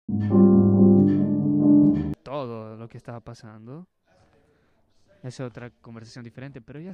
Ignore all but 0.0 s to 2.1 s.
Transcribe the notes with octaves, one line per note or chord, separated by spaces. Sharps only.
G#2
G3 C4 F4
G#2
G3 C4 F4
D3
G#3 D4
D3
G#3 D4
D#2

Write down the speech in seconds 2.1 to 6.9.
todo lo que estaba pasando. Es otra conversación diferente, pero ella